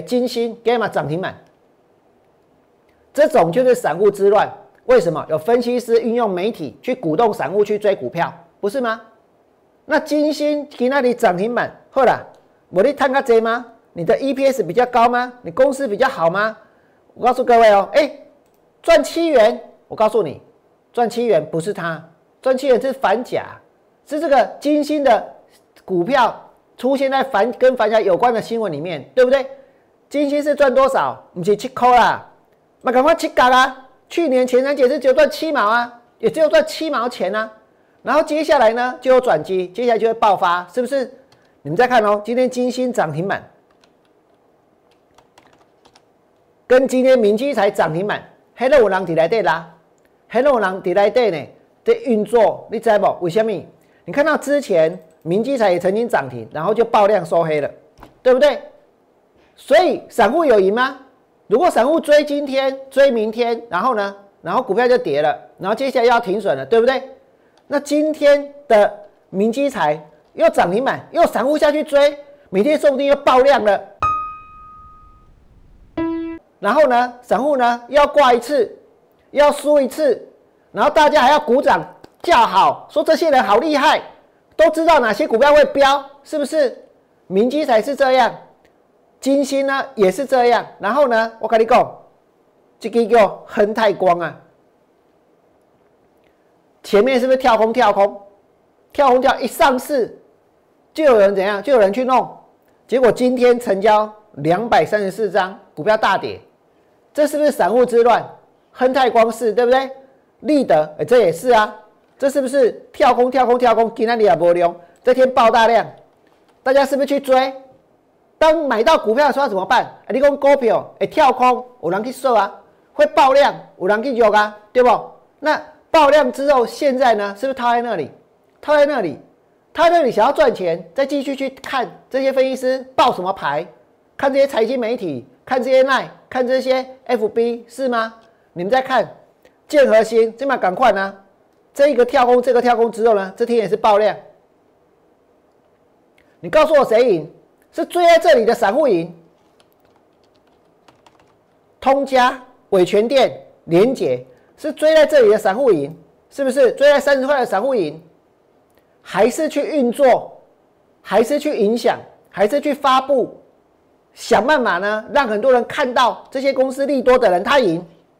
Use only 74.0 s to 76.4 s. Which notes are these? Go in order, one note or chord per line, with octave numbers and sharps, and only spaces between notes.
D#6
E4